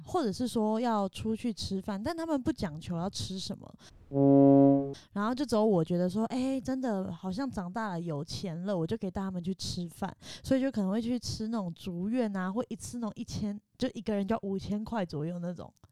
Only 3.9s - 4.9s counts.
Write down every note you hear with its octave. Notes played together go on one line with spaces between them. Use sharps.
C#3